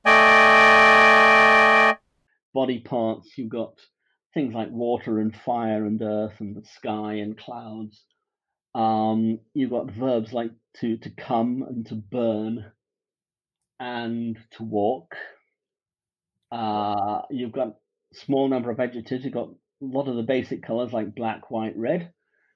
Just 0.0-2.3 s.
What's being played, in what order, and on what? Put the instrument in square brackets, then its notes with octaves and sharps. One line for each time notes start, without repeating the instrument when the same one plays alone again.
[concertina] A3 D5 D#5 G5 G#5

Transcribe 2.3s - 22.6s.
body parts. You've got things like water and fire and earth and the sky and clouds. Um, you've got verbs like to to come and to burn and to walk. Uh, you've got small number of adjectives. You've got a lot of the basic colors like black, white, red,